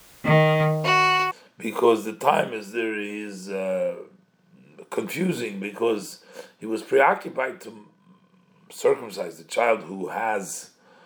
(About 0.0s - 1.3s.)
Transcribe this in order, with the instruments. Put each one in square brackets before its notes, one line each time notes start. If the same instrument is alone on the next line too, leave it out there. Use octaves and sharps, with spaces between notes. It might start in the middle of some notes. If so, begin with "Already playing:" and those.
[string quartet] D#3
F#4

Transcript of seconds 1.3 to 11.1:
because the time is there is uh, confusing because he was preoccupied to circumcise the child who has.